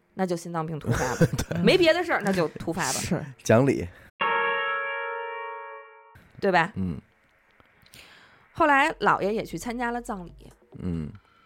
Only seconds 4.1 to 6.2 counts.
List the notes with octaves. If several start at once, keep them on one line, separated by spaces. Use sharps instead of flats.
A4 A#4 C#5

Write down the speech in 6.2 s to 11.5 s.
对吧？嗯。后来姥爷也去参加了葬礼，嗯。